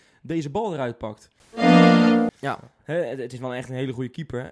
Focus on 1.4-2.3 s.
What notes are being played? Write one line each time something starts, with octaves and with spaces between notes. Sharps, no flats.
F3 A#3 B3 D4 D#5 F5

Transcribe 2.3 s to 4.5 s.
Ja. Hè, het, het is wel echt een hele goede keeper.